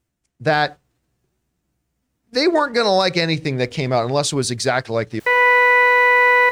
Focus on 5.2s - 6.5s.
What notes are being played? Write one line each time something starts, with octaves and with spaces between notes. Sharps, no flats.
B4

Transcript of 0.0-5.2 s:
that they weren't going to like anything that came out unless it was exactly like the